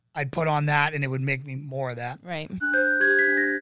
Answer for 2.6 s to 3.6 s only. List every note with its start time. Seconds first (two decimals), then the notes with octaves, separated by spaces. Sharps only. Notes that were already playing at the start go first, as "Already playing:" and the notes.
Already playing: D4 F#6
2.74 C5 G6
3.00 G4 G#6
3.19 B6
3.28 D4
3.37 A#6